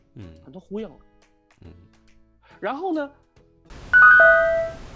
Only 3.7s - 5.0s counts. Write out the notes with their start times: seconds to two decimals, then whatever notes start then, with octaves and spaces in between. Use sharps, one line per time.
3.93 F#6
4.02 D#6
4.11 G6
4.20 E5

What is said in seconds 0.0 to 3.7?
嗯，很多呼应了，嗯。然后呢，